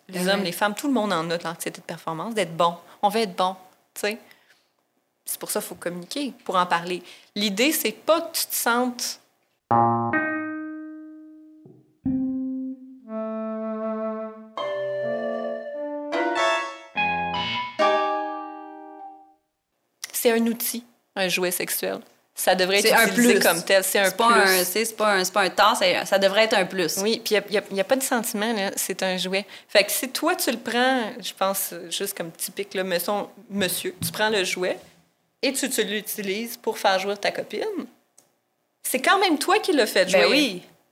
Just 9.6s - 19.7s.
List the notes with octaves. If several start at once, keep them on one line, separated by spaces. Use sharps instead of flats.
A#2
D#4
C4
A3
C3 D5 C6
F3 A3 A#3
D4
E4 F4 B4 A#5
C#3 C#5 E5 A5 C#6
F2 G#3 G#5
A#2 B5
D#4 G4 G#5 D6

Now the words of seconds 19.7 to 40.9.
C'est un outil, un jouet sexuel ça devrait être utilisé un plus. comme tel. C'est un plus. C'est pas un, pas un temps, ça devrait être un plus. Oui, puis il n'y a, pas de sentiment, c'est un jouet. Fait que si toi, tu le prends, je pense, juste comme typique, là, monsieur, tu prends le jouet et tu, tu l'utilises pour faire jouer ta copine, c'est quand même toi qui l'as fait jouer. Ben oui.